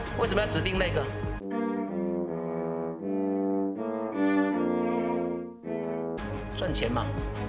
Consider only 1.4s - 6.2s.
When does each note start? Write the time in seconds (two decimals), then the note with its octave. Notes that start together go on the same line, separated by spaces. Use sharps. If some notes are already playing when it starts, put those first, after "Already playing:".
Already playing: G2
1.51 A#3
1.88 F2 G3
2.26 E2 F3
3.01 G2 A3
3.75 A2 A#3
4.13 G2 D4
4.51 F2 A#3
5.64 E2 A3